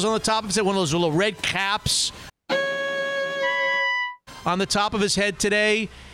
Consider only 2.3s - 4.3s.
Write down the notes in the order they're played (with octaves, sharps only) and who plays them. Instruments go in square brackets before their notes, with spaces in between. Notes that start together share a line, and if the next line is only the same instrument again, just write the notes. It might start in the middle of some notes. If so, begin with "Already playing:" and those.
[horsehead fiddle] C#5
[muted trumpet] B5